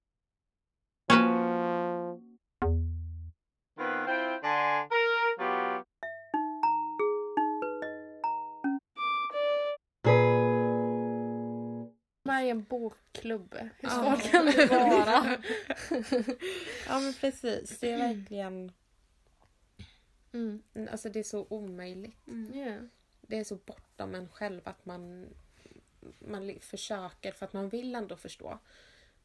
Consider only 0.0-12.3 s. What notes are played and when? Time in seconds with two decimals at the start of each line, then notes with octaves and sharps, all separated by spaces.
1.10 F3 A#3 C#4 F#4 B4
2.62 E2
3.78 D#3 B3 C4 F4 B4
4.07 C4 E4 F4 G5
4.44 D3 G#5 C6
4.91 A#4
5.39 F#3 B3 F4 G4
6.03 E5
6.34 D#4
6.63 A#5
6.99 G#4
7.37 D#4
7.62 B4
7.82 D#5
8.24 A#5
8.64 C#4
8.97 D6
9.32 D5
10.04 A#2 G#4 B4